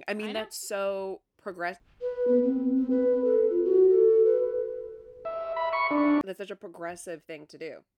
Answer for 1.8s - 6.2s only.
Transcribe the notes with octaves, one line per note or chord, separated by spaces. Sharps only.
B4
B3
C4
C4
B4
A4
F4
F#4
A4
B4
E5
B5
C#6
D4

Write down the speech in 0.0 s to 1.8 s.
I mean, I that's so progress.